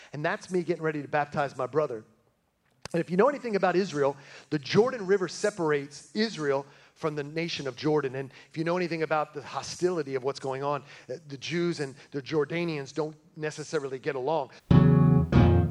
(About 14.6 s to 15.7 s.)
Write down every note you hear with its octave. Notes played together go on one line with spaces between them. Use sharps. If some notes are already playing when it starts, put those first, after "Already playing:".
E2 C#3 F#3
F2 A#2 D#3 F3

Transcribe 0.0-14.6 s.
And that's me getting ready to baptize my brother. And if you know anything about Israel, the Jordan River separates Israel from the nation of Jordan. And if you know anything about the hostility of what's going on, uh, the Jews and the Jordanians don't necessarily get along.